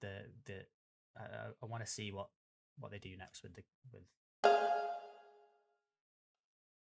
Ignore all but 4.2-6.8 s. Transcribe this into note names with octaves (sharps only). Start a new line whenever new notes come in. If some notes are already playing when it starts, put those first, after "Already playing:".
G#4 F5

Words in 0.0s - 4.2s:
the the. Uh, I want to see what what they do next with the with